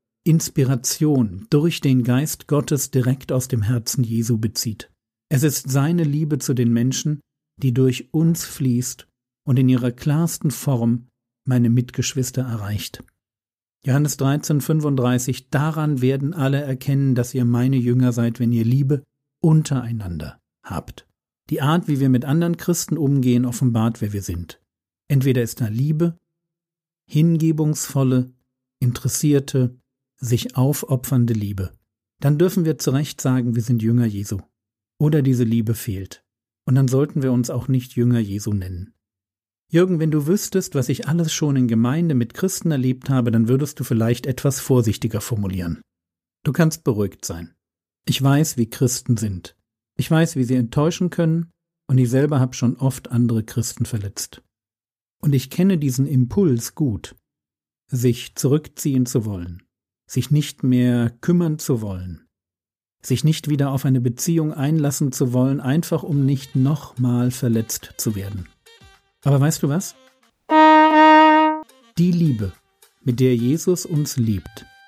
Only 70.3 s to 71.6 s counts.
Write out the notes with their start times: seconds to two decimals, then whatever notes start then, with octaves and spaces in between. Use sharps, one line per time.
70.51 D#4
70.94 D#4